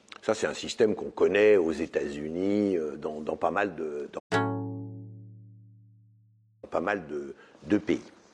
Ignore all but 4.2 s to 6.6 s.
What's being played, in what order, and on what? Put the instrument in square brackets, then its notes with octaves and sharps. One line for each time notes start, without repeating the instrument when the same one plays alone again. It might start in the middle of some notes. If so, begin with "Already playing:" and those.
[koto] A2 F#3 C#4